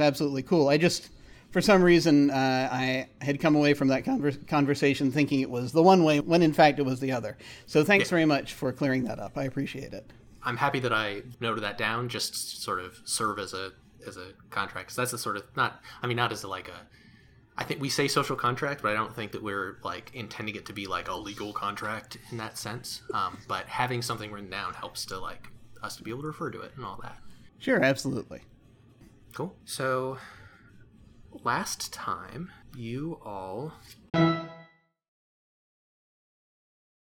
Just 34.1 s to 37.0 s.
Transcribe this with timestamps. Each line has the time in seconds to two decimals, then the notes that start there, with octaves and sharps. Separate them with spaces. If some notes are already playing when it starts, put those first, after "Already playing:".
34.14 E3 E5 B6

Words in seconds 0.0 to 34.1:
absolutely cool. I just for some reason, uh, I had come away from that conver- conversation thinking it was the one way, when in fact it was the other. So thanks Yeah. very much for clearing that up. I appreciate it. I'm happy that I noted that down just sort of serve as a as a contract. 'Cause that's a sort of not. I mean, not as a, like a. I think we say social contract, but I don't think that we're like intending it to be like a legal contract in that sense. Um, but having something written down helps to like us to be able to refer to it and all that. Sure, absolutely. Cool. So last time you all